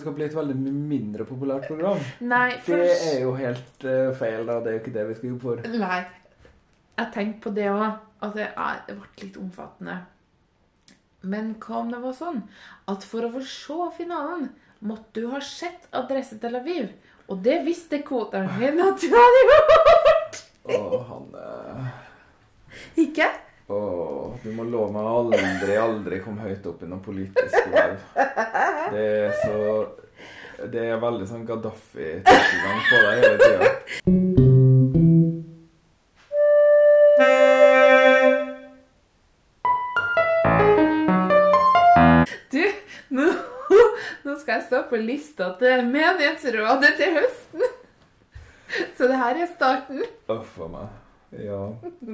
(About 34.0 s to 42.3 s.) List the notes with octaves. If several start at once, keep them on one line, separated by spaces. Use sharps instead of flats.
F#3
C3
E3
D5
C4
B5
F6
E5
A1
G#4
D#4
F#3
D5
C6
F5
E2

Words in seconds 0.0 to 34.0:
skal bli et veldig mindre populært program? Nei, Det er jo helt uh, feil, da. Det er jo ikke det vi skal jobbe for. Nei. Jeg tenkte på det òg, at det, er, det ble litt omfattende. Men hva om det var sånn at for å få se finalen, måtte du ha sett Adresse Tel Aviv? Og det visste kvoteren min at du hadde gjort! Å, Hanne. Ikke? Å, du må love meg aldri, aldri komme høyt opp i noen politisk verv. Det er så Det er veldig sånn Gaddafi-tankegang på deg hele tida.